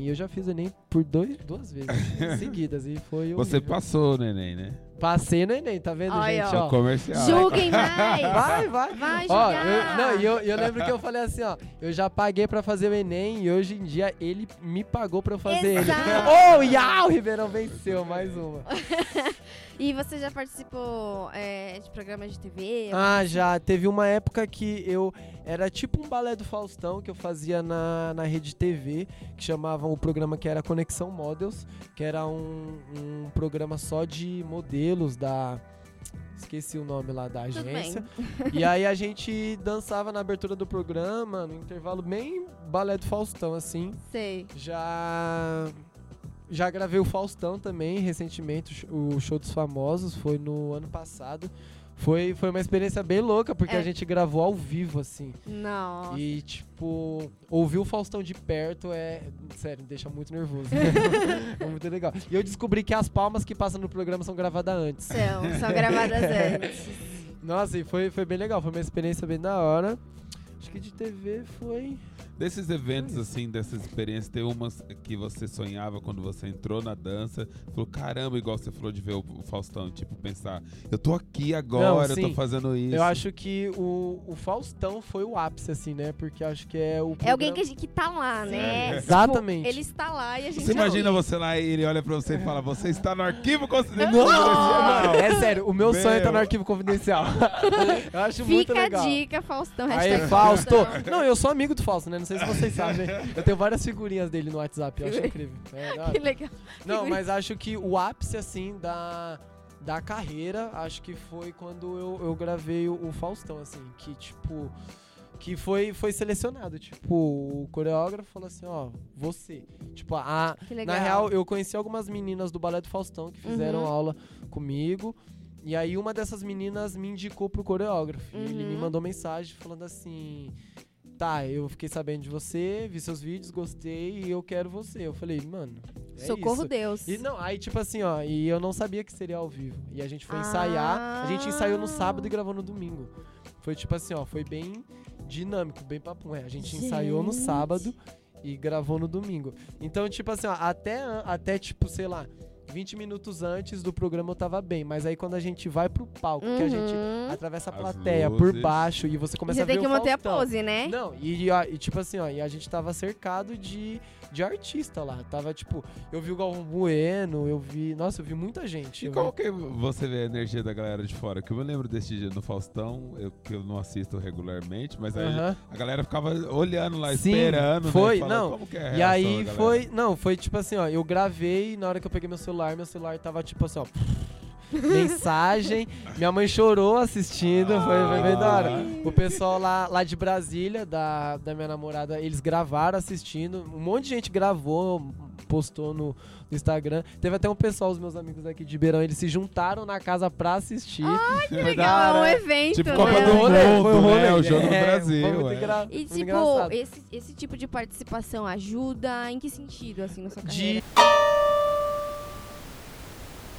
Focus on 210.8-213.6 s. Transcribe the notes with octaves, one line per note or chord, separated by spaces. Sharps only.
D5 D#5 A#5 D6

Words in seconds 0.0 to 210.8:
E eu já fiz o Enem por dois, duas vezes seguidas. E foi Você horrível. passou, neném, né? Passei no Enem, tá vendo, Olha, gente? ó. Ó. No comercial. Julguem mais. Vai, vai. Vai Ó, eu, não, e eu, eu lembro que eu falei assim, ó, eu já paguei pra fazer o Enem e hoje em dia ele me pagou pra eu fazer Exato. ele. Oh, o Ribeirão venceu, mais uma. E você já participou é, de programas de TV? Ah, já. Teve uma época que eu. Era tipo um balé do Faustão que eu fazia na, na rede TV, que chamavam o programa que era Conexão Models, que era um, um programa só de modelos da. Esqueci o nome lá da agência. E aí a gente dançava na abertura do programa, no intervalo bem balé do Faustão, assim. Sei. Já. Já gravei o Faustão também, recentemente, o sh- o Show dos Famosos, foi no ano passado. Foi, foi uma experiência bem louca, porque É. a gente gravou ao vivo, assim. Nossa. E, tipo, ouvir o Faustão de perto é. Sério, me deixa muito nervoso. é muito legal. E eu descobri que as palmas que passam no programa são gravadas antes. São, são gravadas antes. Nossa, e foi, foi bem legal, foi uma experiência bem da hora. Acho que de TV foi. Desses eventos, assim, dessas experiências, tem umas que você sonhava quando você entrou na dança. Falou, caramba, igual você falou de ver o Faustão, tipo, pensar, eu tô aqui agora, eu sim. tô fazendo isso. Eu acho que o, o Faustão foi o ápice, assim, né? Porque acho que é o. É alguém que, a programa- gente- que tá lá, né? Sim, Tipo, exatamente. ele está lá e a gente Você não. imagina você lá e ele olha pra você e fala, você está no arquivo confidencial. Não, é sério, o meu, Meu. sonho é estar no arquivo confidencial. eu acho muito Fica a legal. dica, Faustão. Aí. Faustão. Não, eu sou amigo do Fausto, né? Não sei se vocês sabem. Eu tenho várias figurinhas dele no WhatsApp, eu acho incrível. É. Que legal. Não, mas acho que o ápice, assim, da, da carreira, acho que foi quando eu, eu gravei o, o Faustão, assim, que, tipo. Que foi, foi selecionado. Tipo, o coreógrafo falou assim: ó, você. Tipo, a. Que legal. Na real, eu conheci algumas meninas do Balé do Faustão que fizeram Uhum. aula comigo. E aí uma dessas meninas me indicou pro coreógrafo. E ele me Uhum. mandou mensagem falando assim: Tá, eu fiquei sabendo de você, vi seus vídeos, gostei e eu quero você. Eu falei, mano. É Socorro isso. Deus. E não, aí tipo assim, ó, e eu não sabia que seria ao vivo. E a gente foi Ah. ensaiar, a gente ensaiou no sábado e gravou no domingo. Foi tipo assim, ó, foi bem dinâmico, bem papo. É, a gente, ensaiou no Gente. sábado e gravou no domingo. Então, tipo assim, ó, até, até tipo, sei lá, 20 minutos antes do programa eu tava bem. Mas aí quando a gente vai pro palco, que a gente Uhum. atravessa a plateia por baixo e você começa Você a ver tem que o manter a Faustão. pose, né? Não, e, a- e tipo assim, ó, e a gente tava cercado de, de artista lá. Tava, tipo, eu vi o Galvão Bueno, eu vi. Nossa, eu vi muita gente. E Eu como vi- que você vê a energia da galera de fora? Que eu me lembro desse dia no Faustão, eu, que eu não assisto regularmente, mas aí Aham. a galera ficava olhando lá, Sim, esperando. foi, né, falando não. É E aí foi. Não, foi tipo assim, ó. Eu gravei, na hora que eu peguei meu celular, meu celular tava tipo assim, ó. Mensagem. Minha mãe chorou assistindo, foi, bem da hora. O pessoal lá, lá de Brasília, da, da minha namorada, eles gravaram assistindo. Um monte de gente gravou, postou no, no Instagram. Teve até um pessoal, os meus amigos aqui de Ribeirão, eles se juntaram na casa pra assistir. Ai, que Legal, é um evento, Tipo né? Copa do Mundo, foi um rolê. né? O jogo do É, Brasil, Foi muito é. engra- E tipo, engraçado. esse, esse tipo de participação ajuda em que sentido, assim, na sua carreira?